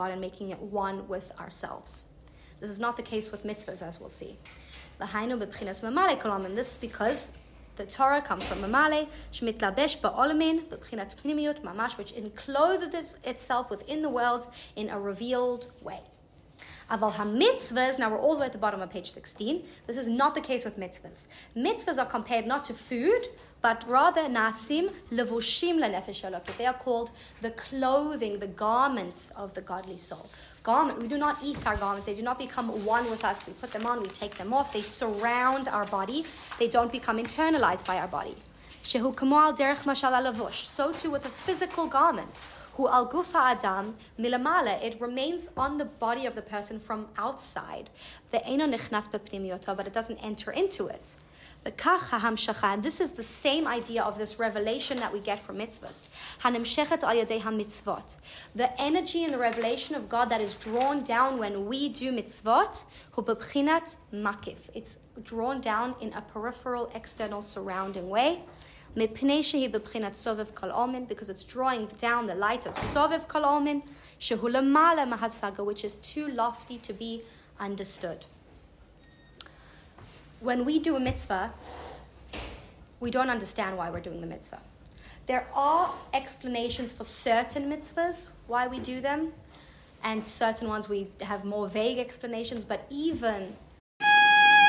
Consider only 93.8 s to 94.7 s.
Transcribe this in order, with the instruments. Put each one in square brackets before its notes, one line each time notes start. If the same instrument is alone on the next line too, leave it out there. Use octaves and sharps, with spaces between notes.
[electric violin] G#5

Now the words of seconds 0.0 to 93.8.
God and making it one with ourselves. This is not the case with mitzvahs, as we'll see. This is because the Torah comes from Mamale, Shmitlabesh Ba'olamin, B'bchinat Pnimiyut Mamash, which encloses itself within the worlds in a revealed way. Aval ha-mitzvahs, now we're all the way at the bottom of page 16. This is not the case with mitzvahs. Mitzvahs are compared not to food, but rather nasim levushim lenefesh They are called the clothing, the garments of the godly soul. We do not eat our garments. They do not become one with us. We put them on, we take them off. They surround our body. They don't become internalized by our body. Shehu kamal derech mashal So too with a physical garment. Hu al gufa adam milamale. It remains on the body of the person from outside. The eno nichnas but it doesn't enter into it. The kach hamshacha, this is the same idea of this revelation that we get from mitzvahs. Hanimshechet yadei mitzvot. The energy and the revelation of God that is drawn down when we do mitzvot, hu makif. It's drawn down in a peripheral, external, surrounding way. Because it's drawing down the light of Sovev Kol Almin, which is too lofty to be understood when we do a mitzvah, we don't understand why we're doing the mitzvah. There are explanations for certain mitzvahs, why we do them, and certain ones we have more vague explanations, but even